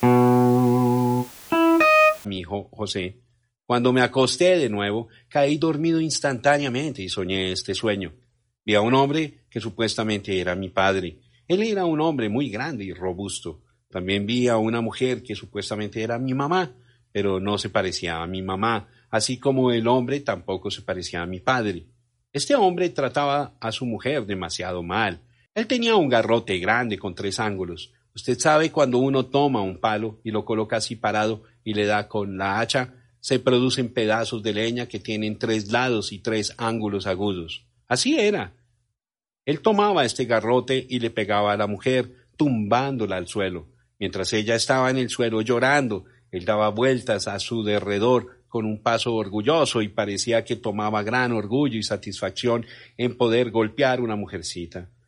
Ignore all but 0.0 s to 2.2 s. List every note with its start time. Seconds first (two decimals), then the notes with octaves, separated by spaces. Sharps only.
0.03 B2
1.52 E4
1.80 D#5